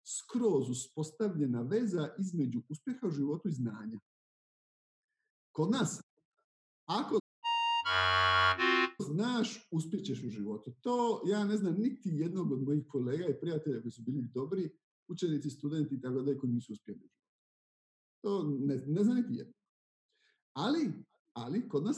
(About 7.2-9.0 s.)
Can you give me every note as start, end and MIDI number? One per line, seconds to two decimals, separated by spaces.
7.44 7.80 82
7.85 8.51 42
7.85 8.51 83
7.85 8.51 85
7.85 8.51 89
8.58 8.84 60
8.58 8.84 65
8.58 8.84 66